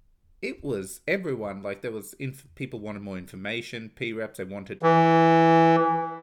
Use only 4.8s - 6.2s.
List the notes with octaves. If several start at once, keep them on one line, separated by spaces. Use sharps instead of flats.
E3